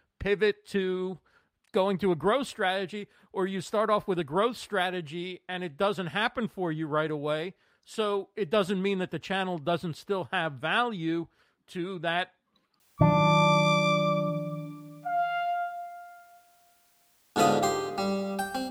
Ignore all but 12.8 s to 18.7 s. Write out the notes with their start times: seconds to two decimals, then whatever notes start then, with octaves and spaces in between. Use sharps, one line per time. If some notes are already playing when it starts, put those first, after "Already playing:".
13.01 D#3 F3 F#3 D4 D6
15.06 F5
17.36 G#2 B2 D3 F4 B5 D#6
17.63 G4 C6
17.98 G3
18.39 G5
18.55 C4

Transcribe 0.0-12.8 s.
pivot to going to a growth strategy, or you start off with a growth strategy and it doesn't happen for you right away. So it doesn't mean that the channel doesn't still have value to that